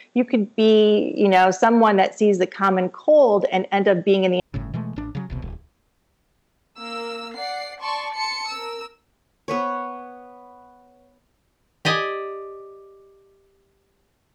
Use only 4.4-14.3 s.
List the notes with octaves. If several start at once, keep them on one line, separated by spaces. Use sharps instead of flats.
G1 A2 C#3
B2 E3 G#3 A3
A1 D4
C#3 F#3
D#1 C2 B2
D1
A#3 E6
D5 F#5 C7
D5 A5 C6 C#6
A5 C6 C#7
A#4 E6
B3 B4 C#5
G4 D5 D#5 G#5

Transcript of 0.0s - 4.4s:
You could be, you know, someone that sees the common cold and end up being in the